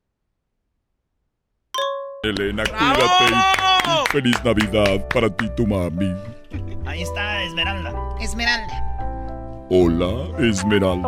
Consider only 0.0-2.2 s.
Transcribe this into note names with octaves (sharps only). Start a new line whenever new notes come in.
C#5 C6 C#6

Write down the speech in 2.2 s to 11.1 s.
Elena, cuídate feliz Navidad para ti y tu mami. Ahí está Esmeralda. Esmeralda. Hola, Esmeralda.